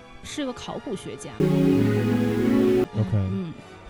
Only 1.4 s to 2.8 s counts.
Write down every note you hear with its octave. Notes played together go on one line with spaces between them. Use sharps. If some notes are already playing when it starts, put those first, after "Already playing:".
Already playing: D#3 F#3 C#4 G#4
A2 G#3 B3
B2 A3 C#4 F#4